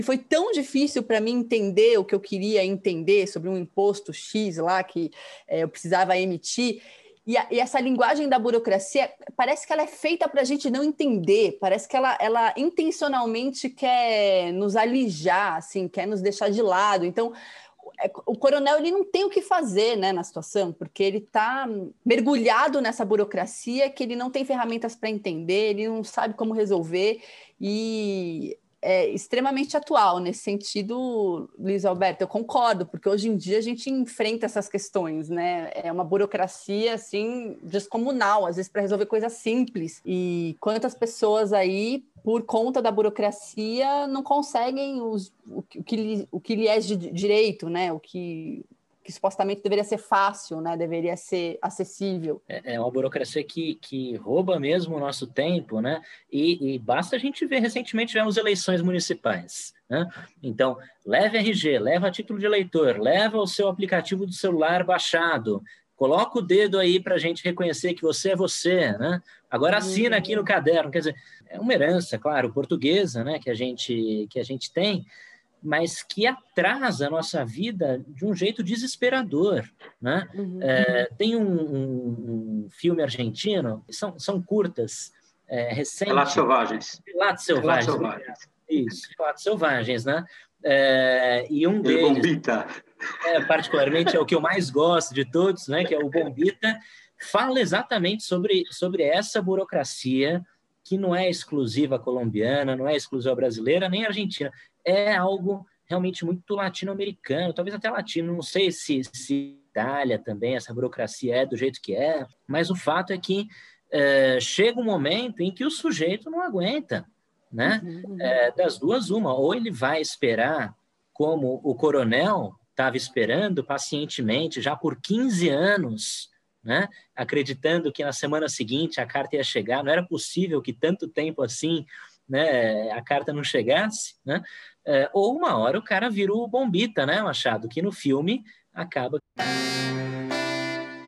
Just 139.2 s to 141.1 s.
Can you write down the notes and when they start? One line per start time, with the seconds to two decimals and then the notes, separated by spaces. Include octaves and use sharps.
139.39 C3 F#3 A#3 F4 F#5
140.31 G3 D4 E4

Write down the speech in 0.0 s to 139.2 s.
foi tão difícil para mim entender o que eu queria entender sobre um imposto X lá que é, eu precisava emitir. E, a, e, essa linguagem da burocracia parece que ela é feita para a gente não entender, parece que ela, ela intencionalmente quer nos alijar, assim, quer nos deixar de lado. Então, é, o coronel ele não tem o que fazer né, na situação, porque ele está mergulhado nessa burocracia que ele não tem ferramentas para entender, ele não sabe como resolver, e é extremamente atual nesse sentido, Luiz Alberto. Eu concordo, porque hoje em dia a gente enfrenta essas questões, né? É uma burocracia assim descomunal, às vezes para resolver coisas simples. E quantas pessoas aí, por conta da burocracia, não conseguem os, o, que, lhe, o que lhe é de direito, né? O que que supostamente deveria ser fácil, né? deveria ser acessível. É, é uma burocracia que, que rouba mesmo o nosso tempo, né? E, e basta a gente ver, recentemente tivemos eleições municipais. Né? Então, leve RG, leva título de eleitor, leva o seu aplicativo do celular baixado, coloca o dedo aí para a gente reconhecer que você é você, né? Agora assina aqui no caderno, quer dizer, é uma herança, claro, portuguesa, né? Que a gente que a gente tem, mas que atrasa a nossa vida de um jeito desesperador. Né? Uhum. É, tem um, um, um, filme argentino, são, são curtas, é, recentes. Relatos Selvagens. Relatos Selvagens. Relatos Selvagens. Isso, Relatos Selvagens, né? É, e um deles... Bombita. É, particularmente é o que eu mais gosto de todos, né? Que é o Bombita, fala exatamente sobre, sobre essa burocracia que não é exclusiva colombiana, não é exclusiva brasileira, nem argentina é algo realmente muito latino-americano, talvez até latino, não sei se, se Itália também, essa burocracia é do jeito que é, mas o fato é que é, chega um momento em que o sujeito não aguenta, né? Uhum. É, das duas, uma, ou ele vai esperar como o coronel estava esperando pacientemente já por 15 anos, né? acreditando que na semana seguinte a carta ia chegar, não era possível que tanto tempo assim né, a carta não chegasse, né? É, ou uma hora o cara vira o bombita, né, Machado? Que no filme acaba